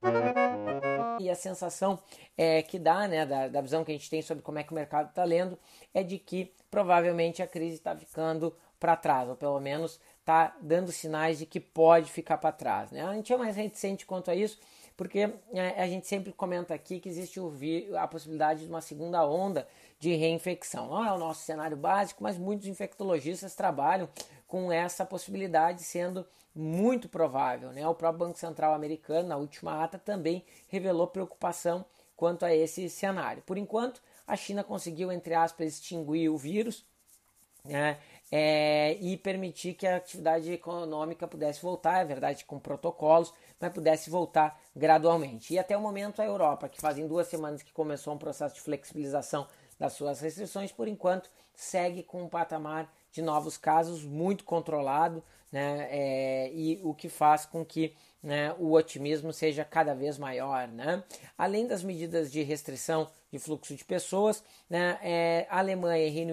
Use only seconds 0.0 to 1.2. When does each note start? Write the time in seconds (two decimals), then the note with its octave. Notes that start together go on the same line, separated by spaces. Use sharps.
0.04 A#2 F#4
0.14 A#4
0.19 B3
0.25 B4
0.35 B3 C#5
0.51 G#2
0.66 C#3 D#5
0.82 C#3 C#5
0.98 A#3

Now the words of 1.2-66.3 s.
E a sensação é, que dá, né, da, da visão que a gente tem sobre como é que o mercado está lendo, é de que provavelmente a crise está ficando para trás, ou pelo menos está dando sinais de que pode ficar para trás, né? A gente é mais reticente quanto a isso, porque é, a gente sempre comenta aqui que existe a possibilidade de uma segunda onda de reinfecção. Não é o nosso cenário básico, mas muitos infectologistas trabalham com essa possibilidade sendo muito provável. Né? O próprio Banco Central americano, na última ata, também revelou preocupação quanto a esse cenário. Por enquanto, a China conseguiu, entre aspas, extinguir o vírus né? É, e permitir que a atividade econômica pudesse voltar, é verdade, com protocolos, mas pudesse voltar gradualmente. E até o momento a Europa, que fazem duas semanas que começou um processo de flexibilização das suas restrições, por enquanto segue com um patamar de novos casos muito controlado, né, é, e o que faz com que né, o otimismo seja cada vez maior. Né? Além das medidas de restrição de fluxo de pessoas, né, é, a Alemanha e Reino